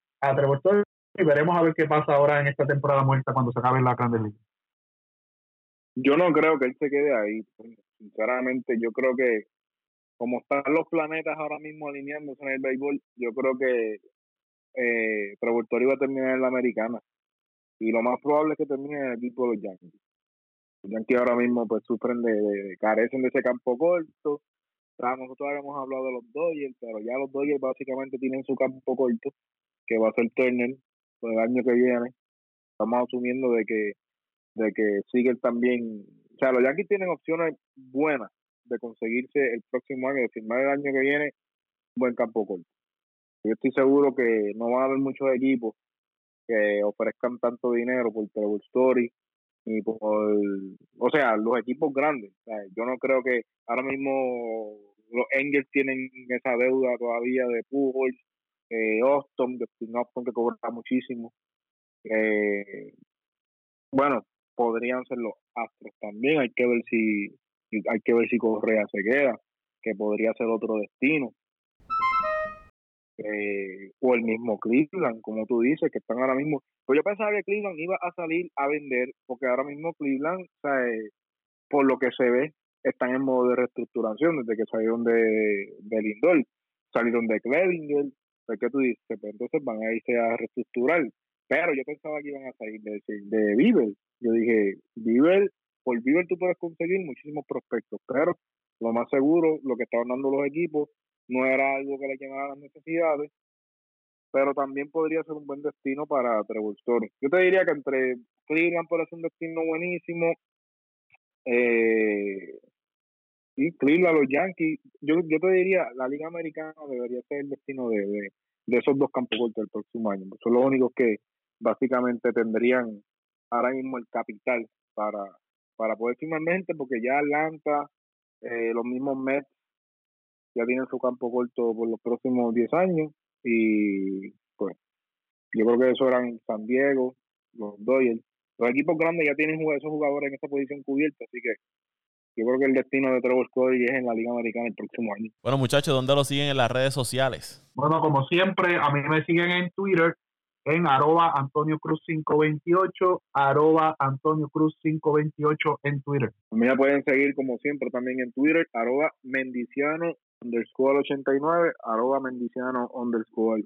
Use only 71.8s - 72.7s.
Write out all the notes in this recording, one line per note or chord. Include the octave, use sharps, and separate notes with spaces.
E6
C6
E6
D#5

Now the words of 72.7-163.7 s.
Eh, o el mismo Cleveland, como tú dices, que están ahora mismo. Pues yo pensaba que Cleveland iba a salir a vender, porque ahora mismo Cleveland, por lo que se ve, están en modo de reestructuración desde que salieron de, de Lindor, salieron de pues, ¿qué tú dices? Pues entonces van a irse a reestructurar. Pero yo pensaba que iban a salir de, de Bieber. Yo dije, Bieber, por Bieber tú puedes conseguir muchísimos prospectos, pero lo más seguro, lo que estaban dando los equipos, no era algo que le llenara las necesidades, pero también podría ser un buen destino para Trevor Story. Yo te diría que entre Cleveland puede ser un destino buenísimo, eh, sí, Cleveland, los Yankees, yo, yo te diría, la Liga Americana debería ser el destino de, de, esos dos campos cortos el próximo año. Son los únicos que básicamente tendrían ahora mismo el capital para, para poder firmar gente, porque ya Atlanta, eh, los mismos Mets ya tienen su campo corto por los próximos 10 años y pues yo creo que eso eran San Diego, los Dodgers. Los equipos grandes ya tienen esos jugadores en esta posición cubierta, así que yo creo que el destino de Trevor Story es en la Liga Americana el próximo año. Bueno, muchachos, ¿dónde lo siguen en las redes sociales? Bueno, como siempre, a mí me siguen en Twitter en arroba Antonio Cruz 528, arroba Antonio Cruz 528 en Twitter. Me pueden seguir como siempre también en Twitter, arroba Mendiciano underscore 89, arroba Mendiciano underscore